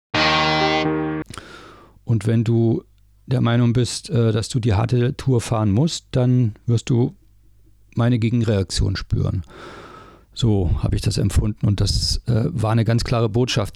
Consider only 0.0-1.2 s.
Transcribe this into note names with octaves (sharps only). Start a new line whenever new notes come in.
D#2 D#3
D#2
G4
D#3